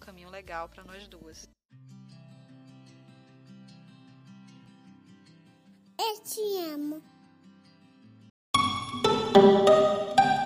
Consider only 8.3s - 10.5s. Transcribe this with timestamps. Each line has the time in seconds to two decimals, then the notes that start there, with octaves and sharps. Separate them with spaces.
8.55 C#6
9.05 A4
9.35 G3
9.67 D#5
10.18 G5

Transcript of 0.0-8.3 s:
caminho legal para nós duas. Eu te amo.